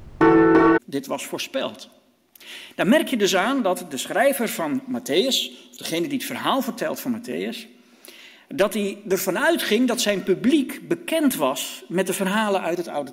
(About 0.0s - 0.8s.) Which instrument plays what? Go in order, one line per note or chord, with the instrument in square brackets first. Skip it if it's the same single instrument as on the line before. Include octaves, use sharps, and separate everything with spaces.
[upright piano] E3 [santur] F#4 A4
[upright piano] E4 [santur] F#4 A4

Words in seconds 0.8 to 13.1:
Dit was voorspeld. Daar merk je dus aan dat de schrijver van Matthäus, degene die het verhaal vertelt van Matthäus, dat hij ervan uitging dat zijn publiek bekend was met de verhalen uit het Oude